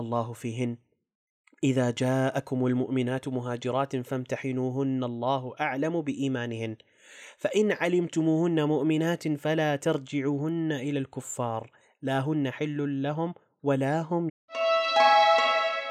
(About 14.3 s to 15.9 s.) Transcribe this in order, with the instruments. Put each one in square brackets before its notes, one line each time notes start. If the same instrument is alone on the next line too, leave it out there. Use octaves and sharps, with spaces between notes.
[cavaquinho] C#5 [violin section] E5
[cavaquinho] G#5 C#6
C#5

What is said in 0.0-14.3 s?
الله فيهن. إذا جاءكم المؤمنات مهاجرات فامتحنوهن الله أعلم بإيمانهن فإن علمتموهن مؤمنات فلا ترجعوهن إلى الكفار لا هن حل لهم ولا هم